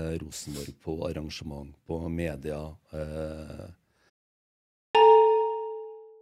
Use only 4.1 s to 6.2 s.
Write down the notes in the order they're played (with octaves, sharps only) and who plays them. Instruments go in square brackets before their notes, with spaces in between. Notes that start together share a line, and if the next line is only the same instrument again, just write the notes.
[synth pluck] A4 [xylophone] G#5 A#5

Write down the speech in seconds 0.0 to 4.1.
Rosenborg på arrangement, på media. Eh,